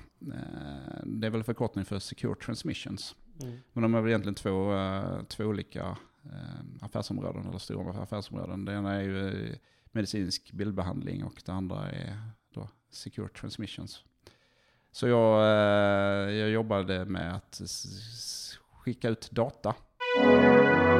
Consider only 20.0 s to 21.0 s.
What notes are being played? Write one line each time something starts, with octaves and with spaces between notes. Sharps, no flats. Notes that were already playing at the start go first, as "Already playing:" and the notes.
Already playing: B4
F#2 C#3 G#3 B3
F#2 E3 B3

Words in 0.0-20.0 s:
Eh, det är väl förkortning för Secure Transmissions. Mm. Men de är väl egentligen två, två olika affärsområden, eller stora affärsområden. Det ena är ju medicinsk bildbehandling och det andra är då Secure Transmissions. Så jag, jag jobbade med att skicka ut data